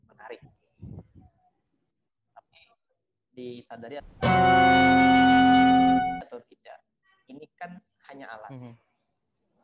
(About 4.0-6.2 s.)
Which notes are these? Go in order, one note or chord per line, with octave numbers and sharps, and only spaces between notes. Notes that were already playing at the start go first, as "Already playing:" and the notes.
F2 C3 F#3 F#5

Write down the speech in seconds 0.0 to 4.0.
menarik disadari